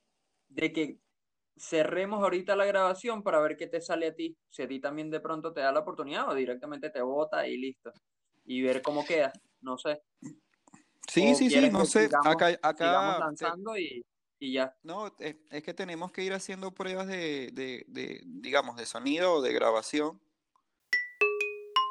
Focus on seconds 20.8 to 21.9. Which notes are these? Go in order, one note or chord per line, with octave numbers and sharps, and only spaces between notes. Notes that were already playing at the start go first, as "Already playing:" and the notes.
B6
G#4
D#7
C6